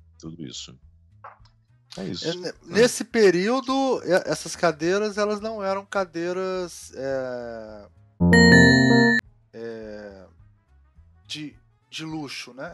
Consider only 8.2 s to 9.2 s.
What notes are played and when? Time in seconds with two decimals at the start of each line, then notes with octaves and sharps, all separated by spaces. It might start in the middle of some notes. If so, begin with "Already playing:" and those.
Already playing: F2
8.32 A#3 A#6
8.51 C3 A6
8.72 A#3
8.90 A#3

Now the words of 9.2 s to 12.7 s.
é, de, de luxo, né?